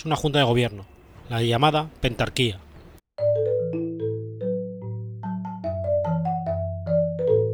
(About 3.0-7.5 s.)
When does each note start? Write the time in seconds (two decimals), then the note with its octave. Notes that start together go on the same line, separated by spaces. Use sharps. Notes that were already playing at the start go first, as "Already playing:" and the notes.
3.18 A2 D5
3.36 A4
3.46 B4
3.60 E3
3.73 E4
4.00 A2 A4
4.41 F#3 B4
4.82 A2
5.23 F#3 A5
5.45 A5
5.64 F#2 E5
5.84 D5
6.05 E3 A5
6.25 F#5
6.47 F#2 E5
6.86 E3 D5
7.19 B4
7.28 A2 A4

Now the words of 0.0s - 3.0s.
una junta de gobierno, la llamada Pentarquía,